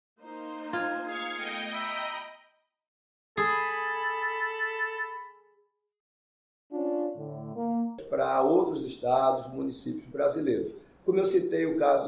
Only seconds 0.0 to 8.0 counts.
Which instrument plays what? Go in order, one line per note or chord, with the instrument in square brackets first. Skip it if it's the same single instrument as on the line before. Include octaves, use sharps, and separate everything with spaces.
[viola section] A#3 D#4 C5
[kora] F4 [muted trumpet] G#5
[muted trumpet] G#4 [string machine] F5 G#6 C#7
[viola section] A3 B3 [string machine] D#5 G5
[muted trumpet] E5 [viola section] A#5 B5
[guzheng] G#4 [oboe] A4 [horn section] B5
[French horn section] C#4 D4 F4
A2 D3
A#3